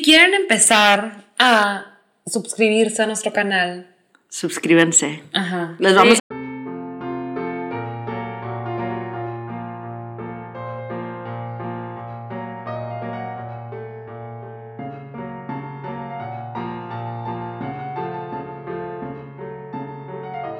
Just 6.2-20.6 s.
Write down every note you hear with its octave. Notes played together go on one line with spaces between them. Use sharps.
C3 A4
F3 A3
C3 F4
F3 A3 A4
A#2 A#4
F#3 A#3 A4
A#2 F#4
F4
F#3 A#3
F#4
A#2 F4
F3 A#3 F4
A#2
F3 A#3 A4
A#2 C5
C5
F3 A#3
C5
A#2
F3 A#3
A#2
F#3 A#3
A#2 D#5
F5
F#3 A#3
F#5
A#2
A3
A#2
A3
C#3 F5
F#3 A#3
C#3 A5
F#3 A#3 A5
F5
A#2 F#5
F3 A#3 A#5
A#2 A5
F3 A#3 A5
C#3 F#5
F#5
F3 A3 A5
A5
C#3 A5
F3 A3
C#3
F#3 A3
C#3 A5
F#3 A3
F#5
F5
A2 D#5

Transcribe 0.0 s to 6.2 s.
quieren empezar a suscribirse a nuestro canal, Suscríbanse. Ajá. Les vamos